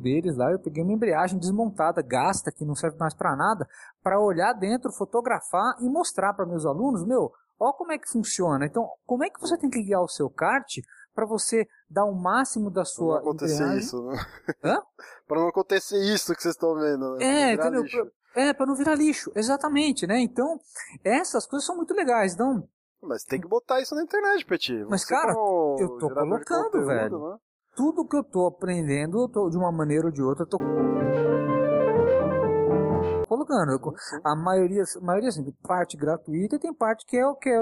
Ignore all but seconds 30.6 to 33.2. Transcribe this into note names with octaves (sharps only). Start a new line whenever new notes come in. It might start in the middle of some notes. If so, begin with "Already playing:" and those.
Already playing: D3 A3 C4 G4 A#4
A3 C4 G4
D5
D3 C5
A#4
A3 D4
C5
D3 C5
D5
A3 D4
C5
A4
F2 A#4
C5
D#3 G3 D5
C5
F2 A4
D#3 G3
F2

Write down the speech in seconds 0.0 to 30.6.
deles, lá eu peguei uma embreagem desmontada, gasta, que não serve mais para nada, para olhar dentro, fotografar e mostrar para meus alunos, meu, ó como é que funciona. Então, como é que você tem que guiar o seu kart para você dar o máximo da sua Pra não acontecer isso, né? Hã? pra não acontecer isso que vocês estão vendo, né? É, entendeu? lixo. É, para não virar lixo, exatamente, né? Então, essas coisas são muito legais. Então, Mas tem que botar isso na internet, Petit. Mas, cara, eu tô colocando, velho. né? Tudo que eu tô aprendendo, eu tô, de uma maneira ou de outra, eu tô